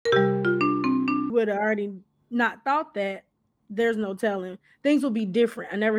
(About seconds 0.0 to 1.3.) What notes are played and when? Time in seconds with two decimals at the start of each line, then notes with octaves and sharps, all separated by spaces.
0.05 A#4
0.12 C3 G3 G4
0.45 F4
0.61 D4
0.84 C4
1.08 D4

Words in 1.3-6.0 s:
would have already not thought that, there's no telling. Things will be different. I never